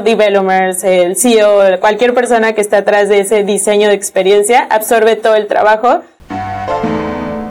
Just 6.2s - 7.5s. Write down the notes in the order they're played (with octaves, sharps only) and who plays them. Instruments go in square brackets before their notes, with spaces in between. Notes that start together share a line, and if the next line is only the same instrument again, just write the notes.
[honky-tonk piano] G2 [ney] F#5
[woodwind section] D3 [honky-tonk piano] C5 F5 [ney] A5
[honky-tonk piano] E2 [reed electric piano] A3 [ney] D#4